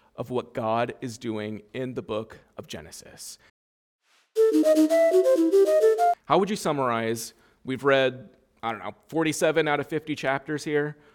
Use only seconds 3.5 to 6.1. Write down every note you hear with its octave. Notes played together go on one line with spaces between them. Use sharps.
A4
D#4
D#5
D#4
E5
F#4
C5
E4
G4
D#5
A4
F5